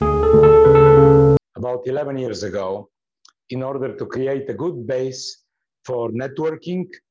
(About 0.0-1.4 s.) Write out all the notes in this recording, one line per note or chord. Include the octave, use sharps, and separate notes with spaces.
D2 G#4
A4
D2
A4
C#3 B4
A4
B4
C#3